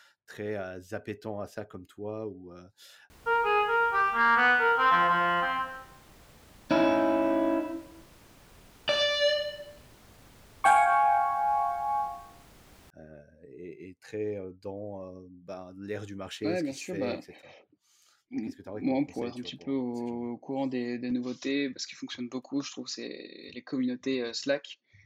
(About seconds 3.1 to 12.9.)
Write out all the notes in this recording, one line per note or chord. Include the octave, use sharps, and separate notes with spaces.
A#4
G#4
A#4
G4
A#3
B3
A#4
C4
F3
F3
C4
C#4 D#4 E4
D5
F5 G5 G#5 C#6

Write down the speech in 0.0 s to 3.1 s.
très appétant à ça comme toi ou